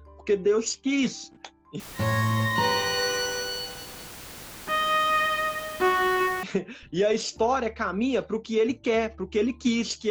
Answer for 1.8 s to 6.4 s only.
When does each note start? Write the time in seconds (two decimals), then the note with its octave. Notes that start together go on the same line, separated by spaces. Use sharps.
1.99 A2 C#5 C6 A#6
2.58 G4 B4 A#5 F#6
4.69 D#5
5.80 F#4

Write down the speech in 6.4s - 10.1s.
E a história caminha para o que ele quer, para o que ele quis, que